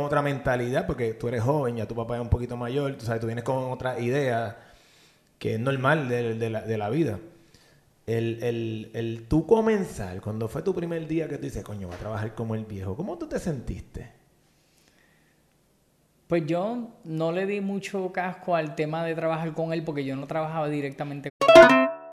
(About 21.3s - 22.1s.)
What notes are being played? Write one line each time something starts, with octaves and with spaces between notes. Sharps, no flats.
C#5
E5
F4
B3
C4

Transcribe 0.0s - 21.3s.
otra mentalidad porque tú eres joven, ya tu papá es un poquito mayor, tú sabes, tú vienes con otra idea que es normal de la, de la vida. El, el, el tú comenzar, cuando fue tu primer día que tú dices, coño, voy a trabajar como el viejo, ¿cómo tú te sentiste? Pues yo no le di mucho casco al tema de trabajar con él porque yo no trabajaba directamente